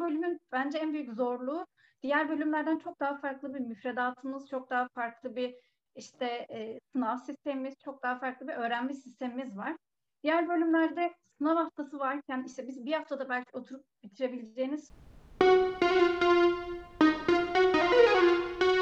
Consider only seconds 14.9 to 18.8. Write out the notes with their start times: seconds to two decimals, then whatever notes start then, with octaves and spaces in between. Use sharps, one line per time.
15.41 F#4
15.82 F4
15.91 F#4
15.99 F4
16.21 F4
17.01 D#4
17.28 F4
17.55 F#4
17.74 D#4
17.81 F4
17.92 B4
17.99 A#4
18.07 G#4
18.14 F#4
18.21 F4
18.61 F#4